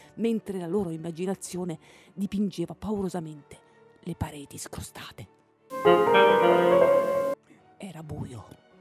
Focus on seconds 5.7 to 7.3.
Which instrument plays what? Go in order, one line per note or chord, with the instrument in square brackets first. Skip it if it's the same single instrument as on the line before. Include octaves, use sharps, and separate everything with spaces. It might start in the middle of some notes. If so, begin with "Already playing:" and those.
Already playing: [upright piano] C5
[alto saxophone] F3 [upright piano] G#4
[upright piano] A#4
[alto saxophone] G3
[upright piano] B4
[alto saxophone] F3
[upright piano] C5
C#5
C5
C#5
C#5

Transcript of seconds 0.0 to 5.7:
mentre la loro immaginazione dipingeva paurosamente le pareti scrostate.